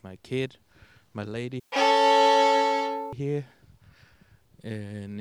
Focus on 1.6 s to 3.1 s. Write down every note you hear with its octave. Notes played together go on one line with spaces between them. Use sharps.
C#4 A4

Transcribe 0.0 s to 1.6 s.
my kid my lady